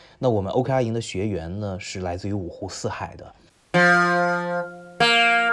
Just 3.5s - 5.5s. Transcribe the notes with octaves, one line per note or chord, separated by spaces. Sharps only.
F3
A#3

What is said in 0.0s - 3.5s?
那我们 OKR 营的学员呢，是来自于五湖四海的，